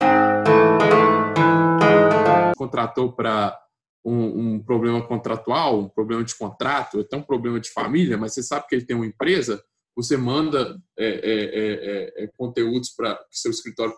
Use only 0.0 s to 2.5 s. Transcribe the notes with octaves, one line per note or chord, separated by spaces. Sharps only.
G#2 C4
E3 A3
G#3
G#2 A3
E3
G#2 G#3
A3
F3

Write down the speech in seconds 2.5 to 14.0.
contratou para um, um, problema contratual, um problema de contrato, até um problema de família, mas você sabe que ele tem uma empresa, você manda é, é, é, é conteúdos para que seu escritório